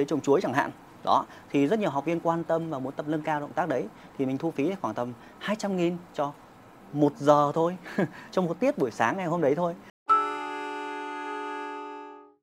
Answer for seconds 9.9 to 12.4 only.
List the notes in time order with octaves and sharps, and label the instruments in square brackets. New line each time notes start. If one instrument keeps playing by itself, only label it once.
[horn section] D4 F#4 G#4 [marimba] E6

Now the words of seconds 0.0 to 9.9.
trồng chuối chẳng hạn. Đó thì rất nhiều học viên quan tâm và muốn tập nâng cao động tác đấy thì mình thu phí khoảng tầm 200 nghìn cho một giờ thôi, trong một tiết buổi sáng ngày hôm đấy thôi.